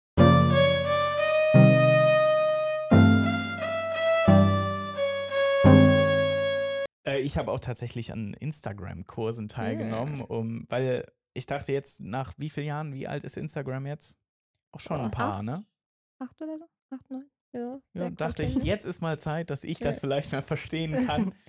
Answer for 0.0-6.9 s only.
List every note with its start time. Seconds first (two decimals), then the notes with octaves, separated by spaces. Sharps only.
0.17 F#2 C#3 F3 A#3 D5
0.52 C#5
0.86 D5
1.20 D#5
1.54 C3 D#3 G3
2.91 G2 E3 A3 C4 F5
3.25 F5
3.60 E5
3.94 E5
4.27 G2 E3 G3 D5
4.96 C#5
5.31 C#5
5.64 G2 D#3 G#3 C4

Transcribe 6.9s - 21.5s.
Äh, ich habe auch tatsächlich an Instagram-Kursen teilgenommen, um, weil ich dachte jetzt, nach wie vielen Jahren, wie alt ist Instagram jetzt? Auch schon Oh, ein paar, acht. ne? Acht oder so? Acht, neun? Ja, ja dachte ich, jetzt ist mal Zeit, dass ich das vielleicht mal verstehen kann.